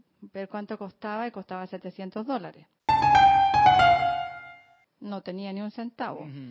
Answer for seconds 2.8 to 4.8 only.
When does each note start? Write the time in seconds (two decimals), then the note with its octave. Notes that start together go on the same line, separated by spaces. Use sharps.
2.89 A5
3.02 G#5
3.15 G5
3.54 G#5
3.66 F#5
3.79 F5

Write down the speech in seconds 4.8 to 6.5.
No tenía ni un centavo.